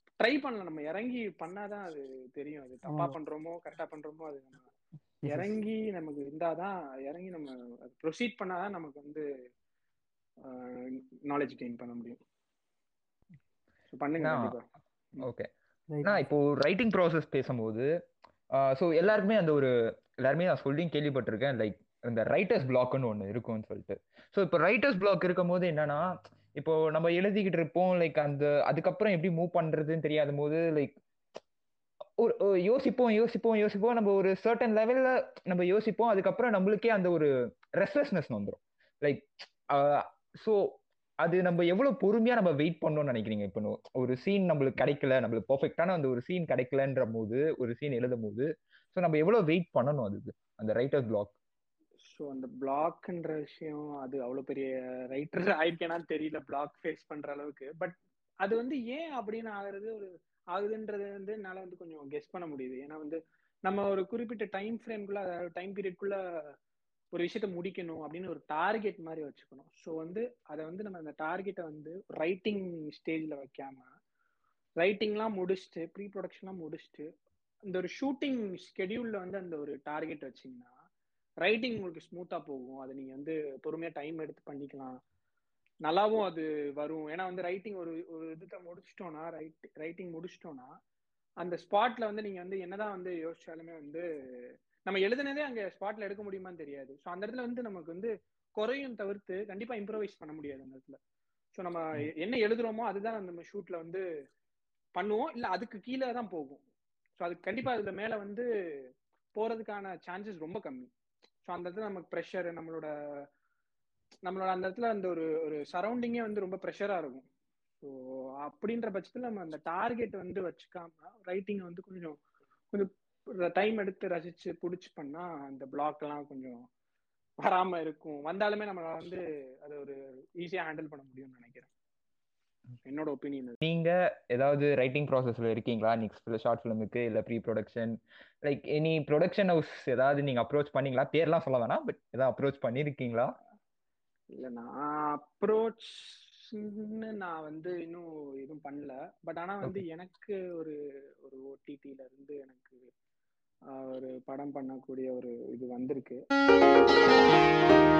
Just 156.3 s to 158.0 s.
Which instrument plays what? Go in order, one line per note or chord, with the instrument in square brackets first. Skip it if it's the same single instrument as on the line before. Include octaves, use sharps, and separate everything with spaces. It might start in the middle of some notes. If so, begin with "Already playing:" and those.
Already playing: [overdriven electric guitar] C#4
[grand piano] G4 A#4
F4 G#4
G4 A#4
[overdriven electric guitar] C#4 [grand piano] G#4
[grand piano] A#4
G#4
[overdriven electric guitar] C4 [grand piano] A#4
[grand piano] G#4
A#4
[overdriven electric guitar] D#3 [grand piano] F4 G#4
[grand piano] F4
D#4 G4